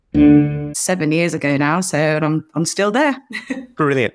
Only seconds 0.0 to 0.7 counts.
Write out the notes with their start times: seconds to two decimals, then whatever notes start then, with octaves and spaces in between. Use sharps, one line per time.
0.14 D2 D3